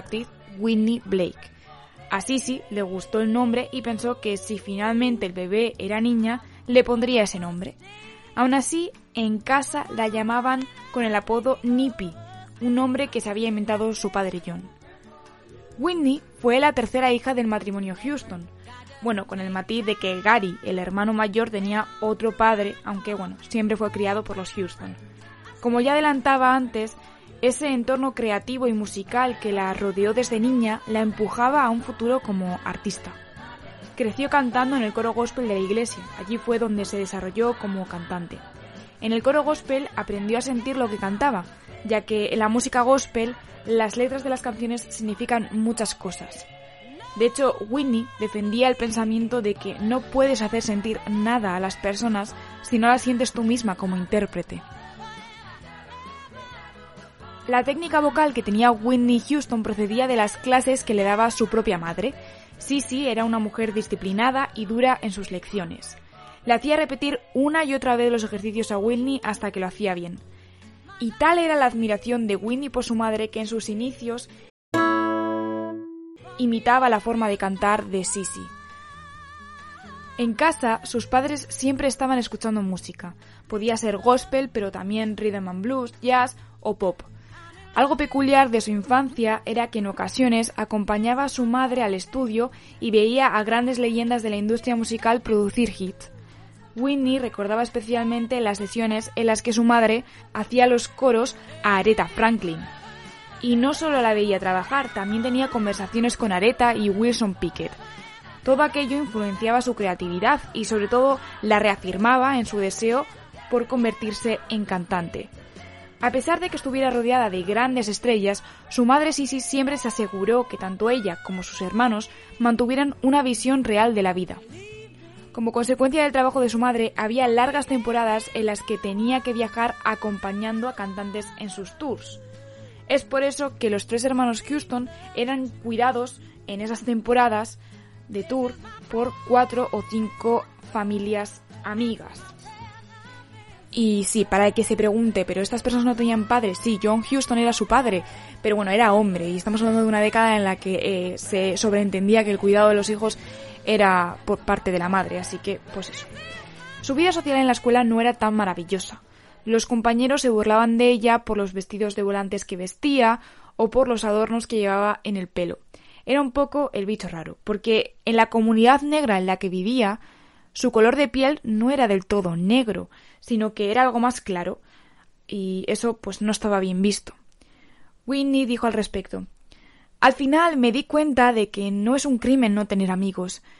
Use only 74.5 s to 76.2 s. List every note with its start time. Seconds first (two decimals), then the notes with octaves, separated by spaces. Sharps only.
74.74 A2 E4 C#5 E5